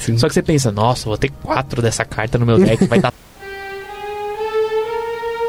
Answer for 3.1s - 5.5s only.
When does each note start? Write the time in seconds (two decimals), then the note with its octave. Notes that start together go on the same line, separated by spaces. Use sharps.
3.38 G4
3.86 G#4
4.36 A4
4.85 A#4